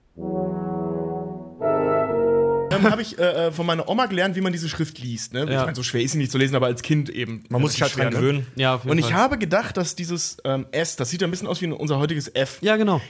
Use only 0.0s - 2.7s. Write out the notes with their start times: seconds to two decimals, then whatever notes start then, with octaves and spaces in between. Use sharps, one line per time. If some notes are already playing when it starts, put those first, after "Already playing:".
0.18 E2 F#3
1.61 G#1 G#2 C3 A4 A#4 E5
2.07 F#1 A#4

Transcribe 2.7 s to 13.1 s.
ähm, habe ich äh, äh, von meiner Oma gelernt, wie man diese Schrift liest. Ne? Ich Ja. meine, so schwer ist sie nicht zu lesen, aber als Kind eben. Man muss sich halt dran ne? gewöhnen. Ja, Und ich Fall. habe gedacht, dass dieses ähm, S, das sieht ja ein bisschen aus wie unser heutiges F. Ja, genau.